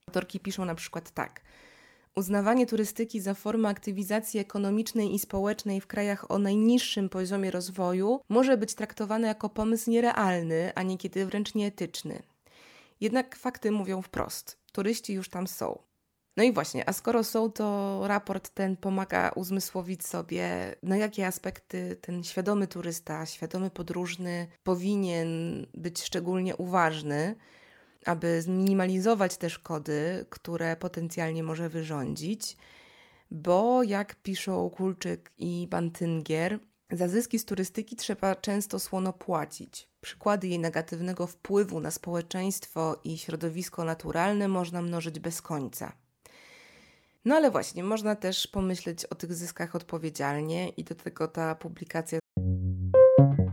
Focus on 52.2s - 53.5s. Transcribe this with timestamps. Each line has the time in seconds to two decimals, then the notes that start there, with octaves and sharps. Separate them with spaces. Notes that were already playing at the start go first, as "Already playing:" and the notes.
52.37 F#2
52.94 C5
53.18 C#3
53.38 F#2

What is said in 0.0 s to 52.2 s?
Autorki piszą na przykład tak. Uznawanie turystyki za formę aktywizacji ekonomicznej i społecznej w krajach o najniższym poziomie rozwoju może być traktowane jako pomysł nierealny, a niekiedy wręcz nieetyczny. Jednak fakty mówią wprost: turyści już tam są. No i właśnie, a skoro są, to raport ten pomaga uzmysłowić sobie, na jakie aspekty ten świadomy turysta, świadomy podróżny powinien być szczególnie uważny, aby zminimalizować te szkody, które potencjalnie może wyrządzić. Bo jak piszą Kulczyk i Bantyngier, za zyski z turystyki trzeba często słono płacić. Przykłady jej negatywnego wpływu na społeczeństwo i środowisko naturalne można mnożyć bez końca. No ale właśnie, można też pomyśleć o tych zyskach odpowiedzialnie i do tego ta publikacja